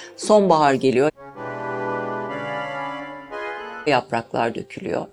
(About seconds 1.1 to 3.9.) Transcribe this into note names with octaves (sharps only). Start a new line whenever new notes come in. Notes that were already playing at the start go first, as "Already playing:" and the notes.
C#3 C#4
B2 E3 G#3 D4 G4 B4
D3 C#4 D5 F5 B5
F4 G#4 B4 D#5 G#5 C6
A#2 A4 F#6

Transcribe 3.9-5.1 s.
yapraklar dökülüyor.